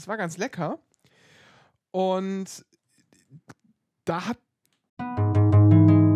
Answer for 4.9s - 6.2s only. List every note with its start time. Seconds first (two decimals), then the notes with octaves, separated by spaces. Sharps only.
4.99 B3
5.17 G#2
5.35 G#2
5.52 G#2
5.71 E3
5.88 G#3